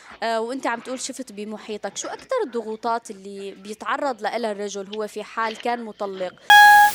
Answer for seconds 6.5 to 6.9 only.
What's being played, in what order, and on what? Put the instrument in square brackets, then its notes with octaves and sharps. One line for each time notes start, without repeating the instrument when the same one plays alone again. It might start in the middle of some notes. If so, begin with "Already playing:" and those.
Already playing: [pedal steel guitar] G#5